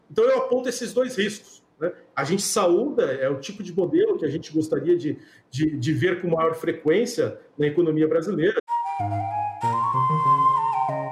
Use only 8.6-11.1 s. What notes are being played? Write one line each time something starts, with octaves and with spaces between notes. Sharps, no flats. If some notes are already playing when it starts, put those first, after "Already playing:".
A#5
G5
G#2 F5
F5
G5
G#5
A#2 A#5
C6
C#6
C3 C6
D#3
C#3
A#5
G5
C#3 D#5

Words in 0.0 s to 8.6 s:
Então, eu aponto esses dois riscos. Né? A gente saúda, é o tipo de modelo que a gente gostaria de, de, de ver com maior frequência na economia brasileira.